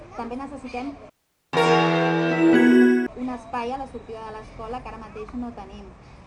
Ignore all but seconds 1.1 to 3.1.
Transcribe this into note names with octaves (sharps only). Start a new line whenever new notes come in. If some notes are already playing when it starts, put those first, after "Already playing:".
E2 A#4
E4
B3 F#4 G#6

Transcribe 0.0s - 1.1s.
també necessitem